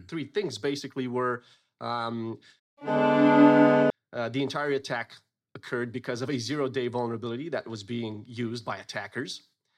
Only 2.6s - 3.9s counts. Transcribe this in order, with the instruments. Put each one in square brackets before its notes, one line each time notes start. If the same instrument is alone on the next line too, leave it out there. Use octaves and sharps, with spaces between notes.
[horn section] D3 G#3 B3 [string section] D4